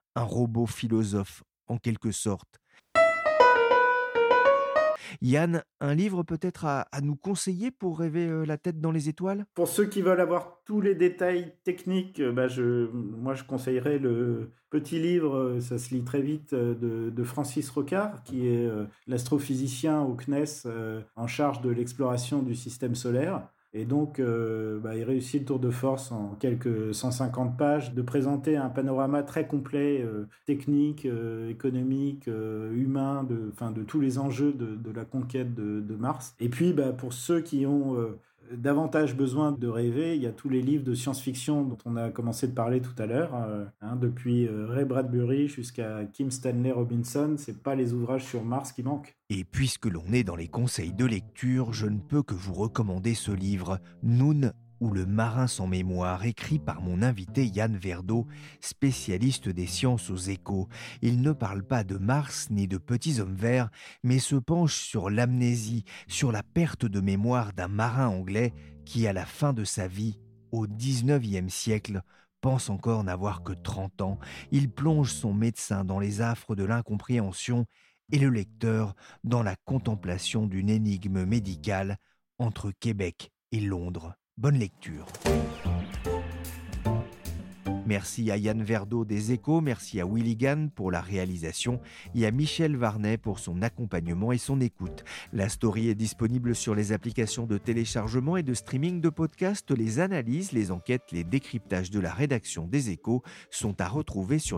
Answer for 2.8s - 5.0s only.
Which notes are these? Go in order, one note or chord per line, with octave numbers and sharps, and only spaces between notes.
E5
D#5
B4
A#4
B4
A#4
B4
C#5
D#5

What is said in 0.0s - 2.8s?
un robot philosophe en quelque sorte.